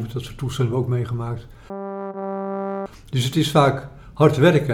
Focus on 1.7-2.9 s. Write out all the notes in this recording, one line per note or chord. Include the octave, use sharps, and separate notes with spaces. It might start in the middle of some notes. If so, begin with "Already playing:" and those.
Already playing: G3
G3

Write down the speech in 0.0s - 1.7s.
Mhm. Dat soort toestanden hebben we ook meegemaakt.